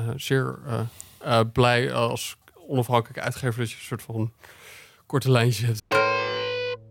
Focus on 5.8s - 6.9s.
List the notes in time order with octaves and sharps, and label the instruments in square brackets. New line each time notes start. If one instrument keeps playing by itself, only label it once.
[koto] A2 A#4 [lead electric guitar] B4 C6